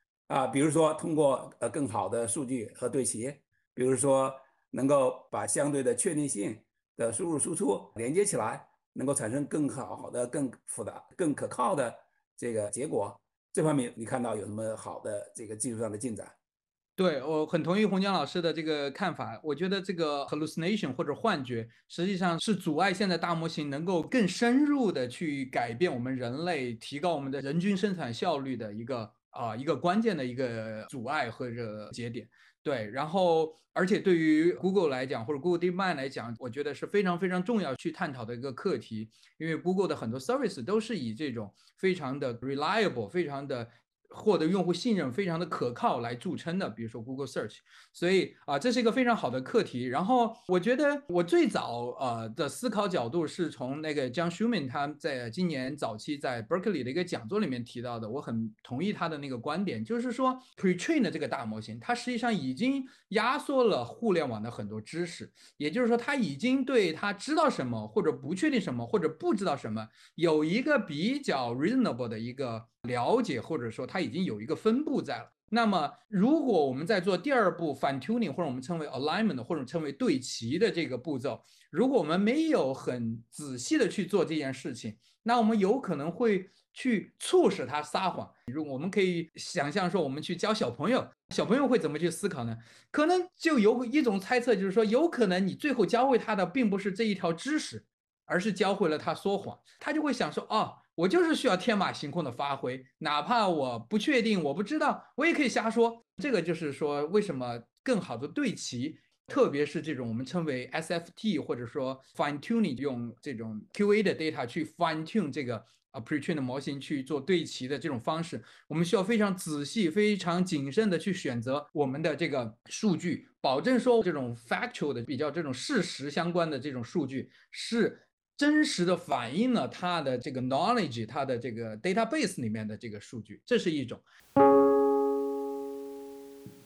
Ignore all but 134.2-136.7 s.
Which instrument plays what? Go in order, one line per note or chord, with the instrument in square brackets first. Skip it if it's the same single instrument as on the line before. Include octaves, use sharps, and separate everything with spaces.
[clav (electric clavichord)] C#4 G#4